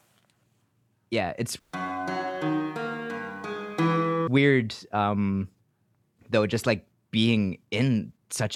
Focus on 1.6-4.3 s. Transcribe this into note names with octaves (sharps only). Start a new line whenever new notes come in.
F#2
F#3
D#3
A#3
G2
G#3
E3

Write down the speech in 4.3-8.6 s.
weird um though just like being in such